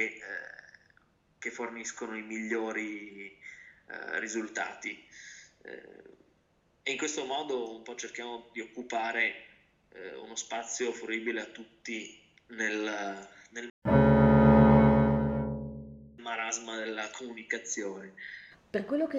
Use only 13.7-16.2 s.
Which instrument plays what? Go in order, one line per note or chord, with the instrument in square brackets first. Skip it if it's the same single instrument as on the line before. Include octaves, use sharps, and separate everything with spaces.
[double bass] D2 C#3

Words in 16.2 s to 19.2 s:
marasma della comunicazione. per quello che